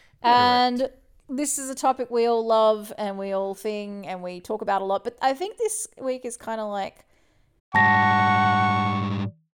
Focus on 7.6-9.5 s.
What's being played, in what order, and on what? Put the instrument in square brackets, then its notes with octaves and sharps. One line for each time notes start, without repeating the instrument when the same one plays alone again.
[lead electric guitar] G#2 G3 [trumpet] F#5 [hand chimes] A5 A#6 [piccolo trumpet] C#6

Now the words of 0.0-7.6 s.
And this is a topic we all love and we all think and we talk about a lot. But I think this week is kind of like